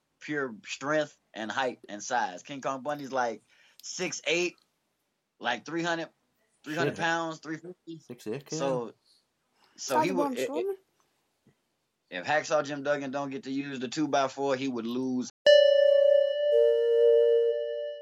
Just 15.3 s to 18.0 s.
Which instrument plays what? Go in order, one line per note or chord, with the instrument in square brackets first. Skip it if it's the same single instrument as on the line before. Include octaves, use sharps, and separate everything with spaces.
[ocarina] C#5 [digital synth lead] D5
[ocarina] A#4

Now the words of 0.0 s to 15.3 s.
pure strength and height and size. King Kong Bundy's like six eight, like 300, 300 Shit. pounds, 350. Six eight, yeah. So, so he would. Bond If, if Hacksaw Jim Duggan don't get to use the two by four, he would lose